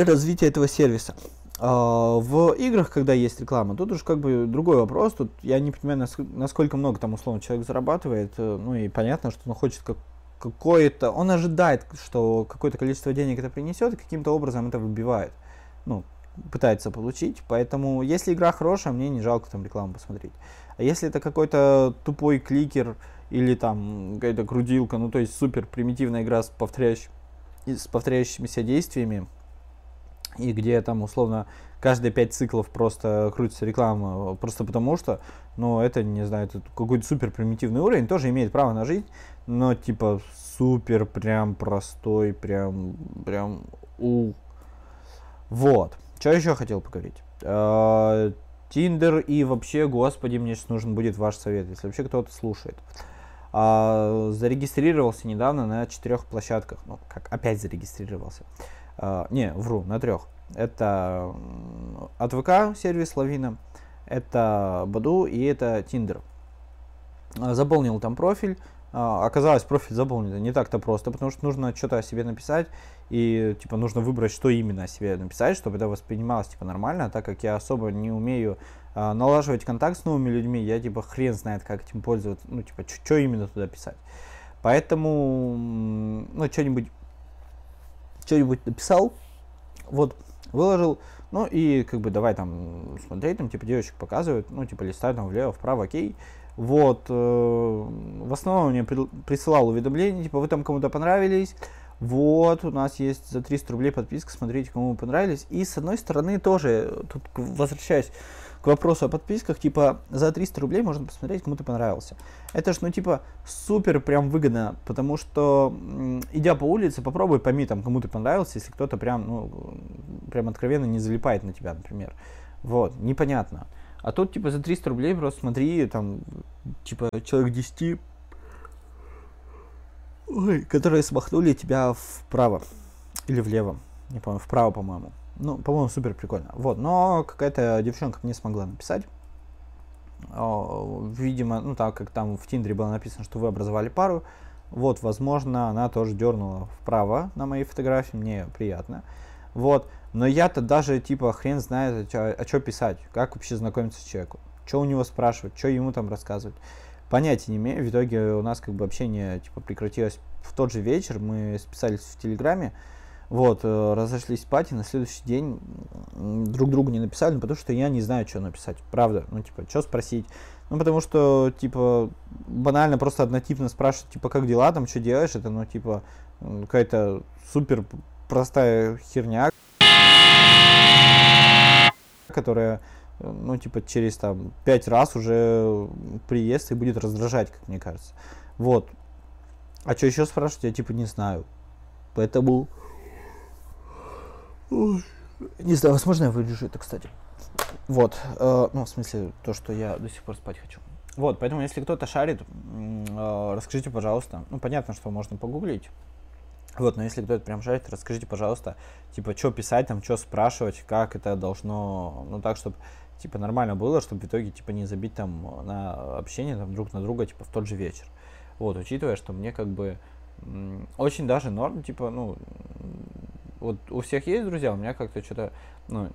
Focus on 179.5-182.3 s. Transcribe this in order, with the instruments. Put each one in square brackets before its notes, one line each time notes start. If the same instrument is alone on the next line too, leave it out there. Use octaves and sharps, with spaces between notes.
[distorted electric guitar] F4 G#4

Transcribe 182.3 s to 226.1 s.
которая, ну, типа, через там пять раз уже приезд и будет раздражать, как мне кажется. Вот. А что еще спрашивать, я типа не знаю. Поэтому... Не знаю, возможно, я вырежу это, кстати. Вот. Э, ну, в смысле, то, что я до сих пор спать хочу. Вот, поэтому, если кто-то шарит, э, расскажите, пожалуйста. Ну, понятно, что можно погуглить. Вот, но если кто-то прям шарит, расскажите, пожалуйста, типа, что писать там, что спрашивать, как это должно, ну, так, чтобы, типа, нормально было, чтобы в итоге, типа, не забить там на общение там друг на друга, типа, в тот же вечер. Вот, учитывая, что мне как бы очень даже норм, типа, ну, вот у всех есть друзья, у меня как-то что-то, ну,